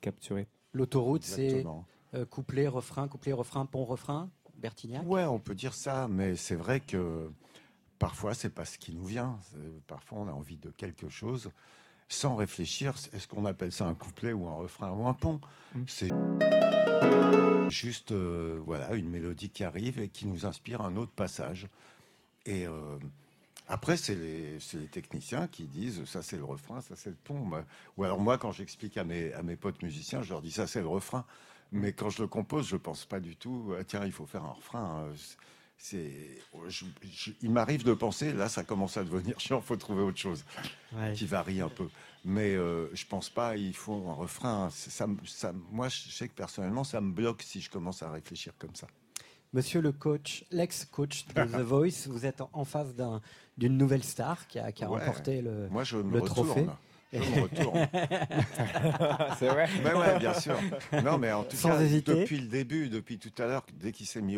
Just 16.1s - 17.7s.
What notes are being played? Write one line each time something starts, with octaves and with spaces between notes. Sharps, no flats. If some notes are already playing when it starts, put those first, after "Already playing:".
Already playing: C#3 F3 G#3 B3
D#5
D#5
E5
D#5
A#4
C#3 F#3 B3 E4 A4
G#4
G#4
A4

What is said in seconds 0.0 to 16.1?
capturer. L'autoroute, c'est. Euh, couplet, refrain, couplet, refrain, pont, refrain, Bertignac? Ouais, on peut dire ça, mais c'est vrai que parfois c'est pas ce qui nous vient. Parfois on a envie de quelque chose sans réfléchir. Est-ce qu'on appelle ça un couplet ou un refrain ou un pont? C'est